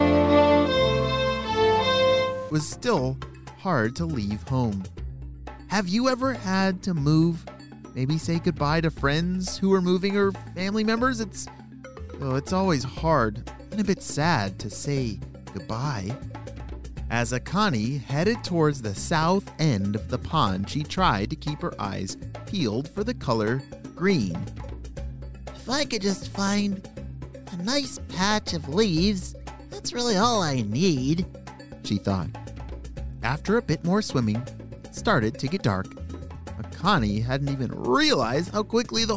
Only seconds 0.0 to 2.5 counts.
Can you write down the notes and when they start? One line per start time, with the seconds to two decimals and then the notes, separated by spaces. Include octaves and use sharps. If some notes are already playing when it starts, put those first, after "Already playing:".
Already playing: F2 F3 A3 D4
0.29 D4
0.67 C2 C3 A3 C5
1.06 C5
1.44 A1 G2 F3 A3 A4
1.83 C5